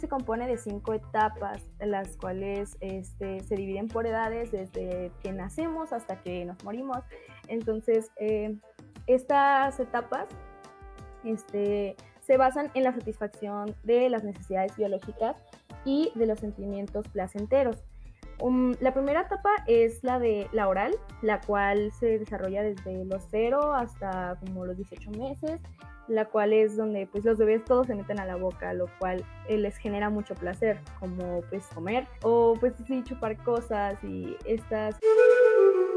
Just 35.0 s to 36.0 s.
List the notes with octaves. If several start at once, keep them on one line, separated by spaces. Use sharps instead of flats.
A4
B4
B4
A4
G4
F#4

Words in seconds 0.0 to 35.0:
se compone de cinco etapas, las cuales este, se dividen por edades desde que nacemos hasta que nos morimos. Entonces, eh, estas etapas este, se basan en la satisfacción de las necesidades biológicas y de los sentimientos placenteros. Um, la primera etapa es la de la oral, la cual se desarrolla desde los 0 hasta como los 18 meses, la cual es donde pues los bebés todos se meten a la boca, lo cual eh, les genera mucho placer, como pues comer o pues chupar cosas y estas